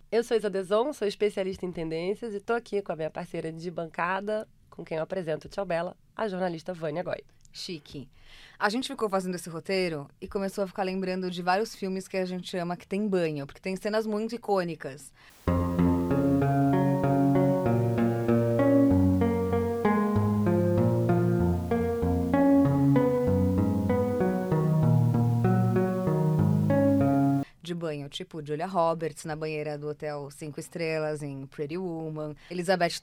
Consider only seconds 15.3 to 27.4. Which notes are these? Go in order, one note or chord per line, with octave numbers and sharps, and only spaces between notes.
F2
F2
C#3
C#3
F#3
C#3
F#3
A#2
A#2
A#2
C#4
F#2
A#3
A#3
G#3
G#2
F3
A#2
F3
F2
A#3
F2
C#4
C#3
B3
F#2
G#2
B3
F#3
D#3
A#2
A#2
F#3
F#3
D#3
G#2
C#4
C#3